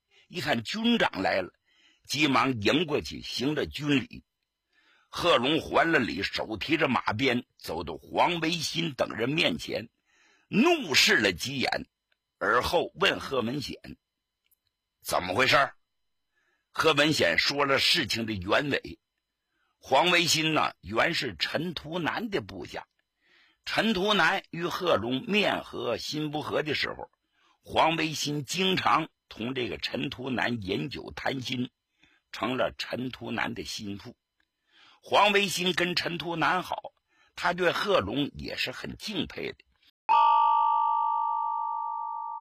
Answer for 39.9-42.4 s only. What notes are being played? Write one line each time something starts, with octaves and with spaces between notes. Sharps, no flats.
A5 A#5 D6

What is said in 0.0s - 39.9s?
一看军长来了，急忙迎过去行了军礼。贺龙还了礼，手提着马鞭，走到黄维新等人面前，怒视了几眼，而后问贺文显：“怎么回事？”贺文显说了事情的原委。黄维新呢，原是陈图南的部下。陈图南与贺龙面和心不和的时候，黄维新经常同这个陈图南饮酒谈心，成了陈图南的心腹。黄维新跟陈图南好，他对贺龙也是很敬佩的，